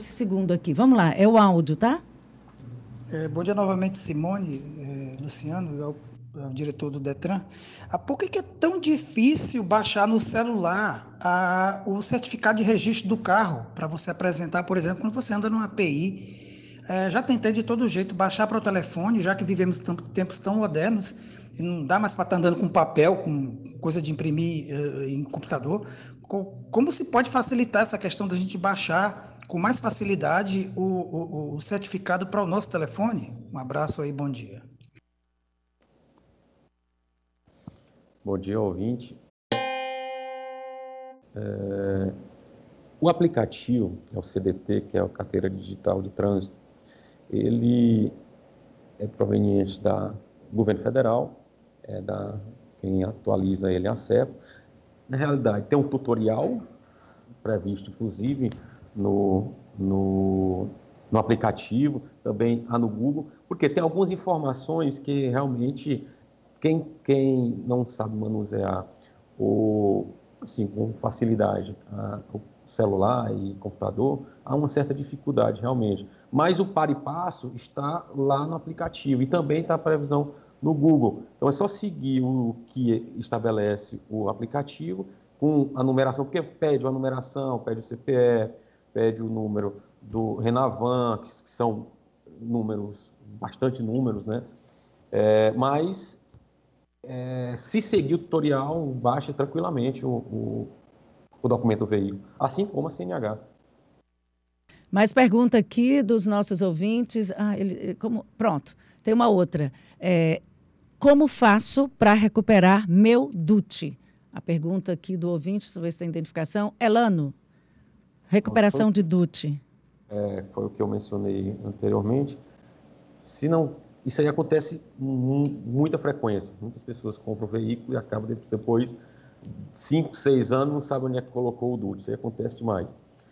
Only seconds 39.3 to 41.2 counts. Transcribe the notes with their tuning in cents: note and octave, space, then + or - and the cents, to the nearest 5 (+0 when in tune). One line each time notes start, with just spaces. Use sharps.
C4 -5 G#5 -30